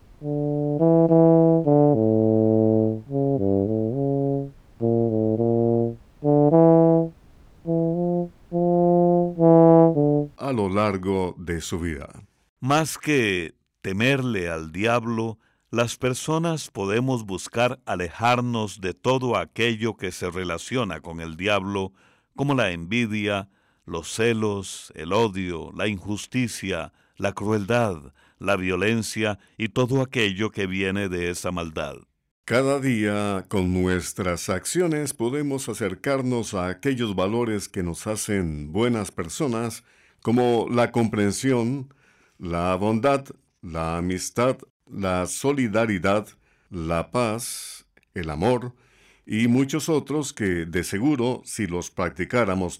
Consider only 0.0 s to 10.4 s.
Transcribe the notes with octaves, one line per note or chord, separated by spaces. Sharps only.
D3
E3
E3
D3
A2
C#3
G2
A2
C#3
A#2
A2
A#2
D3
E3
E3
F3
F3
E3
D3